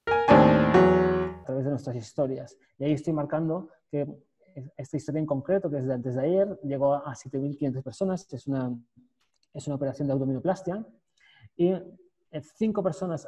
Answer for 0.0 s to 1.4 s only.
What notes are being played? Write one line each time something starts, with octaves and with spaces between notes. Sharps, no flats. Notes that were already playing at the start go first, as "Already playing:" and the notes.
A#4 G#5
D#2 A2 C4 D4 G#5
E2 F#3